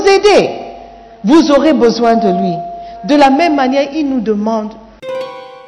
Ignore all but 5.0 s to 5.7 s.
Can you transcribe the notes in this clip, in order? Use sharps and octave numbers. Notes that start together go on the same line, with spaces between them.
C5
B4
G5
C#6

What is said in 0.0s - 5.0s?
aider. Vous aurez besoin de lui. De la même manière, il nous demande